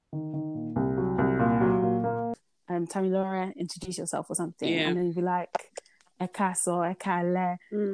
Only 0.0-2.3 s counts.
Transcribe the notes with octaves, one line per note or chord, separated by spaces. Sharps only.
D#3
D#3
A#2
C2
F#3
C2
A#2
F#3
A#2
A#3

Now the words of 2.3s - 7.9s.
um, Tammy Laura, introduce yourself or something," Yeah. and then you'll be like, "Ekaso, Ekale, Mm.